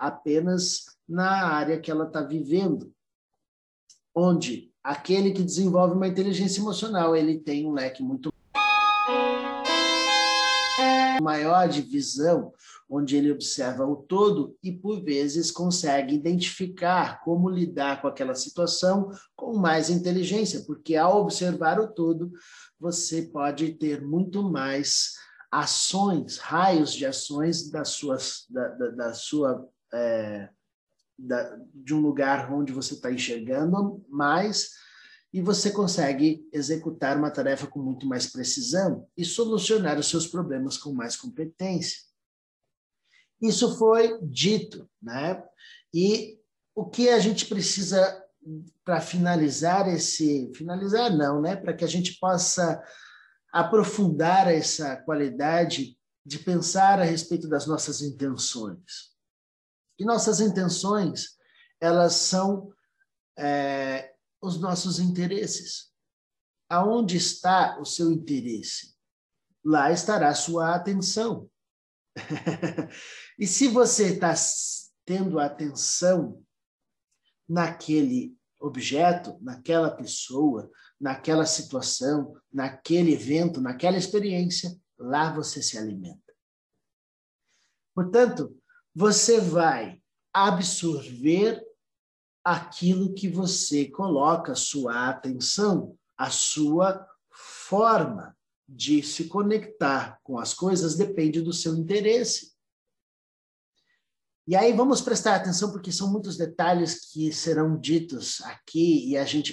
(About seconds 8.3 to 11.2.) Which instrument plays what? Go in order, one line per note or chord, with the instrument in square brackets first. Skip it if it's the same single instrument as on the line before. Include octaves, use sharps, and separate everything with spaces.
[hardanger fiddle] G#5 D#6
B3 C#4
[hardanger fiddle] E4 [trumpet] C5
[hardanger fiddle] G#5
C4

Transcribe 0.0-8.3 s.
apenas na área que ela está vivendo. Onde aquele que desenvolve uma inteligência emocional, ele tem um leque muito